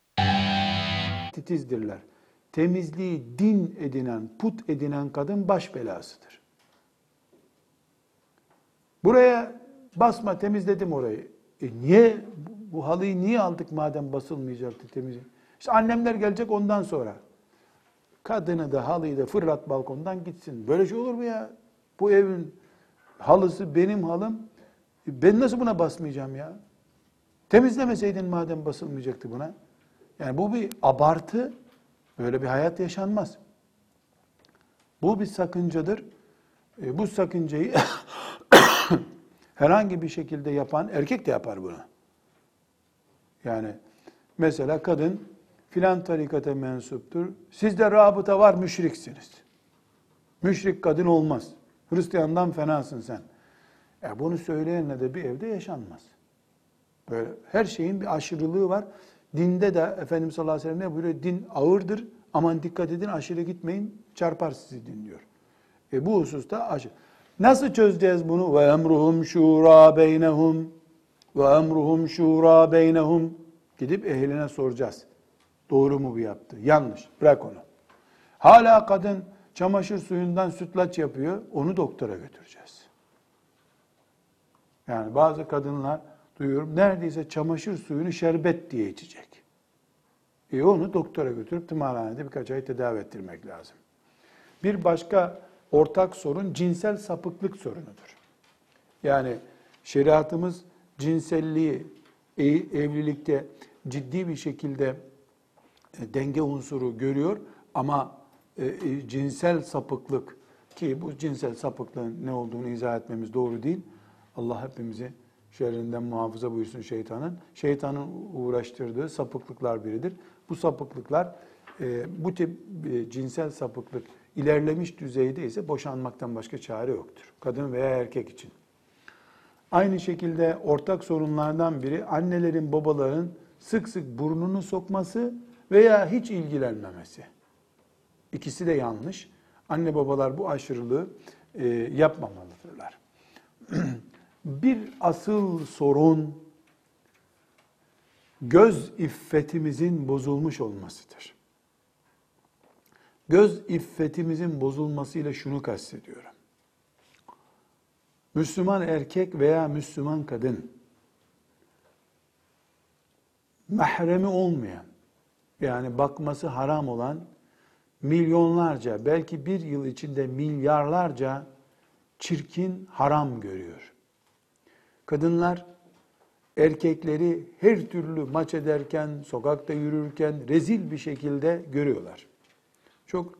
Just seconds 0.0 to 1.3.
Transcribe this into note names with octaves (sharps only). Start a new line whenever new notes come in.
E2 G2 G5